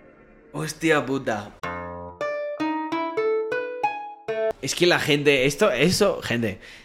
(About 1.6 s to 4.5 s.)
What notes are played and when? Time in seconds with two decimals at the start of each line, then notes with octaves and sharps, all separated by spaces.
1.63 F2
2.21 D5
2.60 D#4
2.92 E4
3.17 A4
3.52 B4
3.83 G#5
4.28 A3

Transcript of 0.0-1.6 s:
Hostia puta.